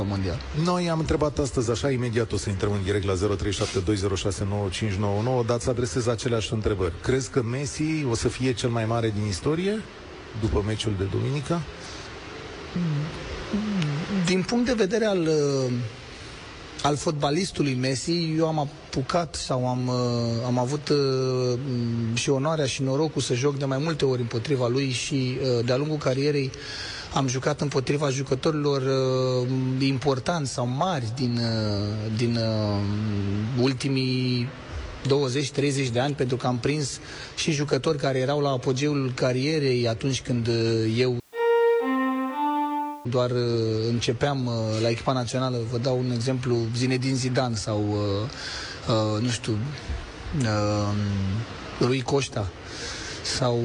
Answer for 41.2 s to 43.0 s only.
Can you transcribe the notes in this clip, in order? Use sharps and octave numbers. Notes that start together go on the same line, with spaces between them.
A#4
C4
D4